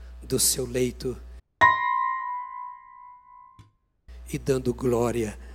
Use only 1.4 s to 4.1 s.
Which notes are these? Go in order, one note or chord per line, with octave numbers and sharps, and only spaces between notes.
B5 C6 A#6